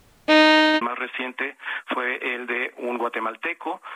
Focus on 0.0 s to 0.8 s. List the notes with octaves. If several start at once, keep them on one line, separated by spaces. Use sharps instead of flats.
D#4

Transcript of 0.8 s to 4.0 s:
más reciente fue el de un guatemalteco